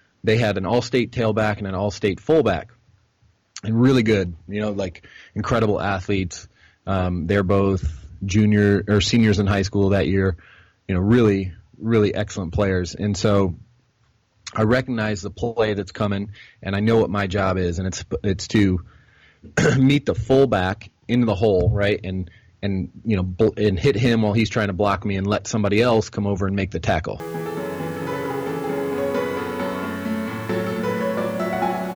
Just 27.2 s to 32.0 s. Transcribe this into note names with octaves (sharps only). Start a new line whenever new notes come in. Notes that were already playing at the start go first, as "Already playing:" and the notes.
Already playing: E3 G#4
E3
A4
F#2
E3
A4
C#3 B4
A4
C#3
G#4
E3 A4
G#4
F#2
B3
C#5
F#2 B4
B3 A4
F#2 A4
A3
A3
A2
F#3 A4
A4
A2
B4
A2
C#5
F#3 D5
F#3 E5
F#5
F#3 G#5